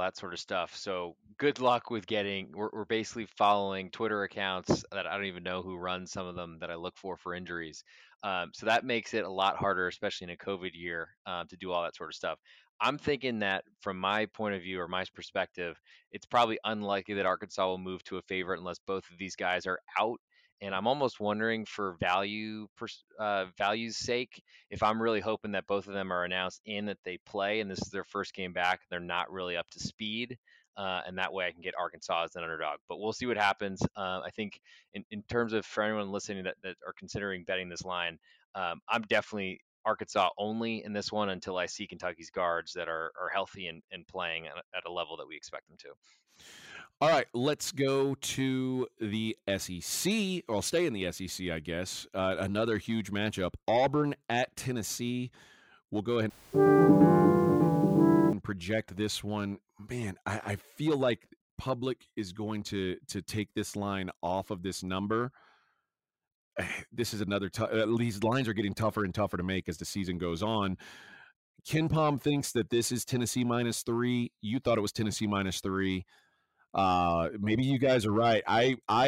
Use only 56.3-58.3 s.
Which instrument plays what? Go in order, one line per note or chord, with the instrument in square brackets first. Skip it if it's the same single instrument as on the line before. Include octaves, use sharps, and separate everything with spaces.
[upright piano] D3 [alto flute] G4
[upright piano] D3
E3
E3 G3
[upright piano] E3 [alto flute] F4
[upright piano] E3
D3
E3
D3
E3 G3
[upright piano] D3 F3 [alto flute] E4
[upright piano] F3